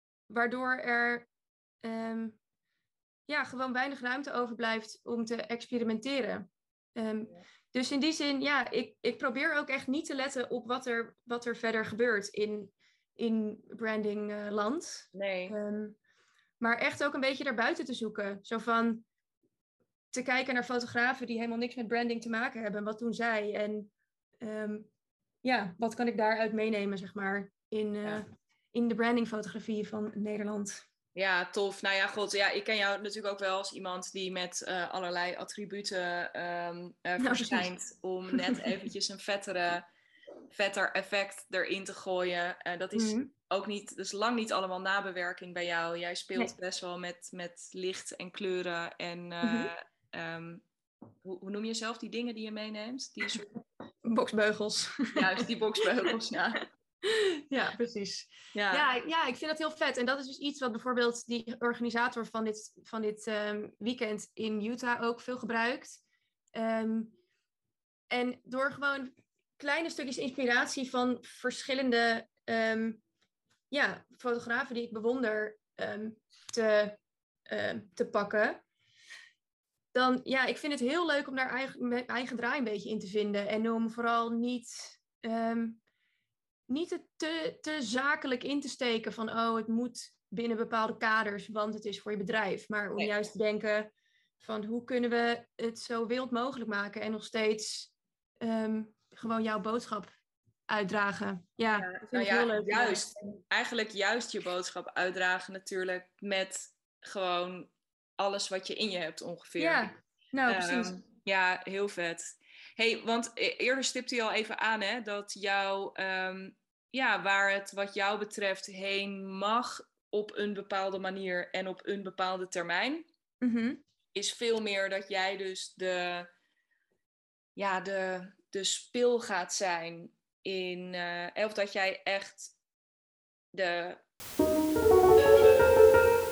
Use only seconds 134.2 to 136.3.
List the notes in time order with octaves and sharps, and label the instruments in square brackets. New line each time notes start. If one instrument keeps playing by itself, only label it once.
[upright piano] D#4
A#4
A4
F#4
F#4
A4
[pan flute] C#5
[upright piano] A4
[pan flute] A#4
[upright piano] A4 [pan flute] C5
[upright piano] A#4
A4
A#4